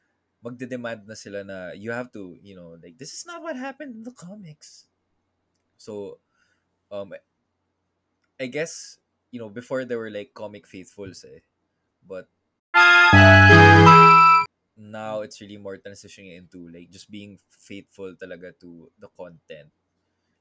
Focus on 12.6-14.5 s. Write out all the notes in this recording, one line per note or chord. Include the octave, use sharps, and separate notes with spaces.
F4 A5 D#6 G#6
G2 E5 G#5 F#6
E3 G#4 G6
B5 E6 D7